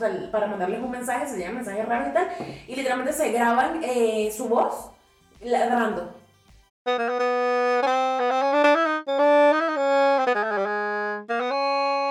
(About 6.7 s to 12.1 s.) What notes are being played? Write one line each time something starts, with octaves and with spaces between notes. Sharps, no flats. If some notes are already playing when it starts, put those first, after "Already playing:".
B3
A#3
B3
B3
C#4
C4
B3
C4
C#4
D4
D4
E4
D#4
C#4
D4
D#4
E4
D#4
C#4
C4
B3
G#3
A3
G#3
G3
G#3
A#3
B3
C#4